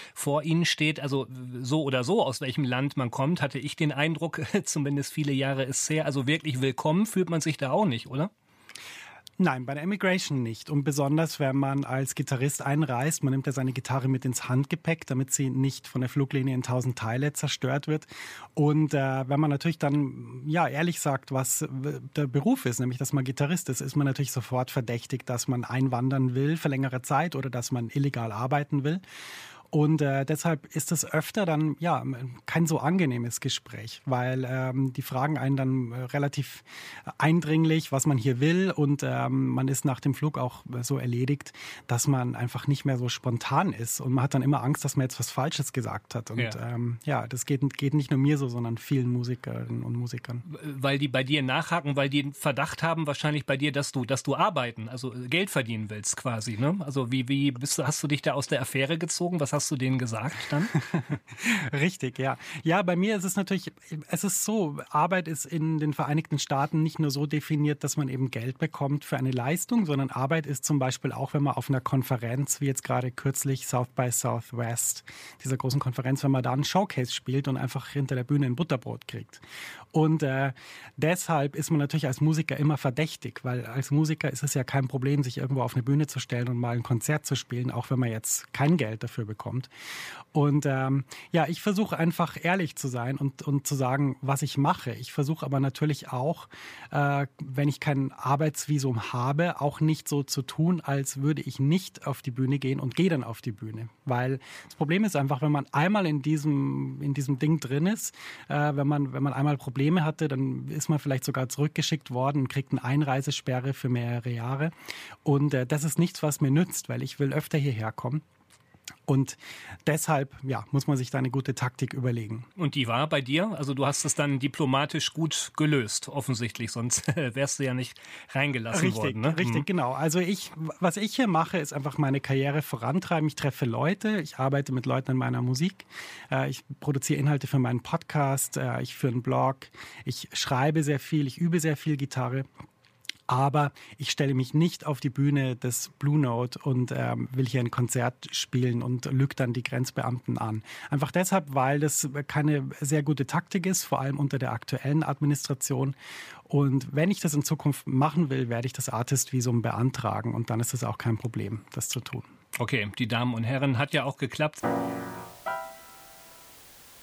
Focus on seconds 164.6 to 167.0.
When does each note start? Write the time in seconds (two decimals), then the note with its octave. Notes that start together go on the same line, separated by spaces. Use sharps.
164.63 A#1 F#2 A#2 C#3 B4 D6
165.46 E5 G5 B5 F6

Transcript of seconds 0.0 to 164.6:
vor ihnen steht, also so oder so, aus welchem Land man kommt, hatte ich den Eindruck, zumindest viele Jahre ist sehr, also wirklich willkommen fühlt man sich da auch nicht, oder? Nein, bei der Immigration nicht. Und besonders, wenn man als Gitarrist einreist, man nimmt ja seine Gitarre mit ins Handgepäck, damit sie nicht von der Fluglinie in tausend Teile zerstört wird. Und äh, wenn man natürlich dann, ja, ehrlich sagt, was der Beruf ist, nämlich dass man Gitarrist ist, ist man natürlich sofort verdächtig, dass man einwandern will für längere Zeit oder dass man illegal arbeiten will. Und äh, deshalb ist es öfter dann ja kein so angenehmes Gespräch, weil ähm, die fragen einen dann äh, relativ eindringlich, was man hier will und ähm, man ist nach dem Flug auch so erledigt, dass man einfach nicht mehr so spontan ist und man hat dann immer Angst, dass man jetzt was Falsches gesagt hat. Und ja, ähm, ja das geht, geht nicht nur mir so, sondern vielen Musikerinnen und Musikern. Weil die bei dir nachhaken, weil die einen Verdacht haben wahrscheinlich bei dir, dass du, dass du arbeiten, also Geld verdienen willst quasi. Ne? Also wie, wie bist du, hast du dich da aus der Affäre gezogen? Was hast du denen gesagt dann? Richtig, ja. Ja, bei mir ist es natürlich, es ist so, Arbeit ist in den Vereinigten Staaten nicht nur so definiert, dass man eben Geld bekommt für eine Leistung, sondern Arbeit ist zum Beispiel auch, wenn man auf einer Konferenz, wie jetzt gerade kürzlich South by Southwest, dieser großen Konferenz, wenn man da einen Showcase spielt und einfach hinter der Bühne ein Butterbrot kriegt. Und äh, deshalb ist man natürlich als Musiker immer verdächtig, weil als Musiker ist es ja kein Problem, sich irgendwo auf eine Bühne zu stellen und mal ein Konzert zu spielen, auch wenn man jetzt kein Geld dafür bekommt kommt. Und ähm, ja, ich versuche einfach ehrlich zu sein und, und zu sagen, was ich mache. Ich versuche aber natürlich auch, äh, wenn ich kein Arbeitsvisum habe, auch nicht so zu tun, als würde ich nicht auf die Bühne gehen und gehe dann auf die Bühne. Weil das Problem ist einfach, wenn man einmal in diesem, in diesem Ding drin ist, äh, wenn, man, wenn man einmal Probleme hatte, dann ist man vielleicht sogar zurückgeschickt worden, kriegt eine Einreisesperre für mehrere Jahre. Und äh, das ist nichts, was mir nützt, weil ich will öfter hierher kommen. Und deshalb, ja, muss man sich da eine gute Taktik überlegen. Und die war bei dir? Also du hast es dann diplomatisch gut gelöst, offensichtlich, sonst wärst du ja nicht reingelassen richtig, worden. Ne? Richtig, mhm. genau. Also ich, was ich hier mache, ist einfach meine Karriere vorantreiben. Ich treffe Leute, ich arbeite mit Leuten in meiner Musik, äh, ich produziere Inhalte für meinen Podcast, äh, ich führe einen Blog, ich schreibe sehr viel, ich übe sehr viel Gitarre aber ich stelle mich nicht auf die Bühne des Blue Note und ähm, will hier ein Konzert spielen und lügt dann die Grenzbeamten an. Einfach deshalb, weil das keine sehr gute Taktik ist, vor allem unter der aktuellen Administration. Und wenn ich das in Zukunft machen will, werde ich das Artist-Visum beantragen und dann ist es auch kein Problem, das zu tun. Okay, die Damen und Herren, hat ja auch geklappt.